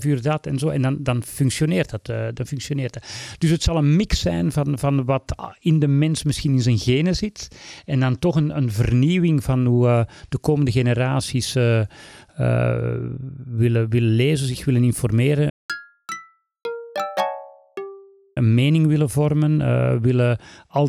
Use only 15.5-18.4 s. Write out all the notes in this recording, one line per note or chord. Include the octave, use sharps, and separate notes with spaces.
F6 G#6
E6 B6
A#4
D5 G5 E6
C#5 D#5 F#5 G#5 A5 C#6
G4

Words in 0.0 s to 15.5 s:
uur dat en zo. En dan, dan, functioneert dat, dan functioneert dat. Dus het zal een mix zijn van, van wat in de mens misschien in zijn genen zit. En dan toch een, een vernieuwing van hoe de komende generaties willen, willen lezen, zich willen informeren,